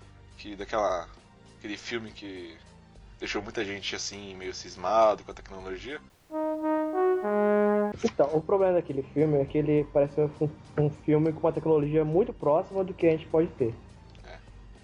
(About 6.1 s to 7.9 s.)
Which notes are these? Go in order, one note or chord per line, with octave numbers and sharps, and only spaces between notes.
D#4
D#4
F#4
G#3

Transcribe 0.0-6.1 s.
que daquela aquele filme que deixou muita gente assim meio cismado com a tecnologia.